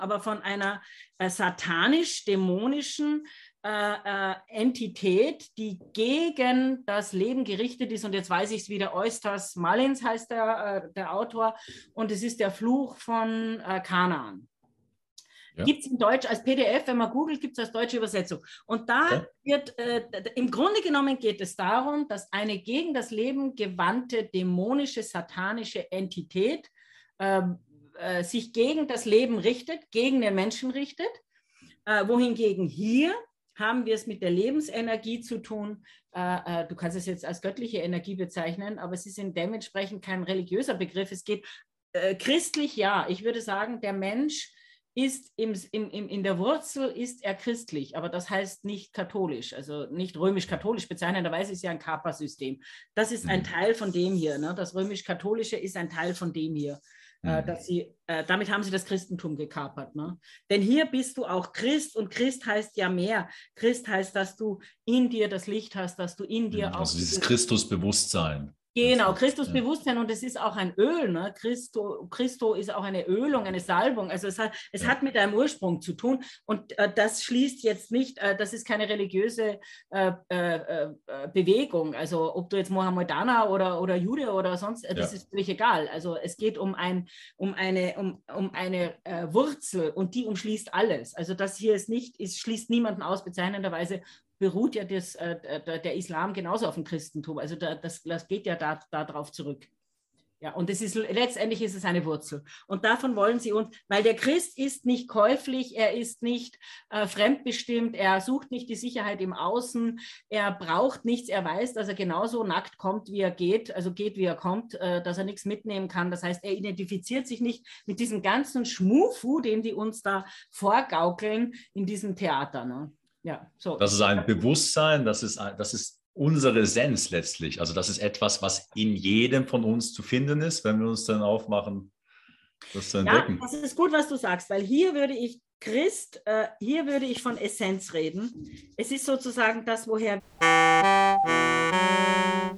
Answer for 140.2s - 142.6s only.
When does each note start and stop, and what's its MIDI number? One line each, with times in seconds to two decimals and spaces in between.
140.42 140.81 52
140.42 141.25 79
140.83 141.12 55
141.26 141.62 40
141.26 141.62 47
141.26 141.70 52
141.72 142.50 54
141.72 142.55 55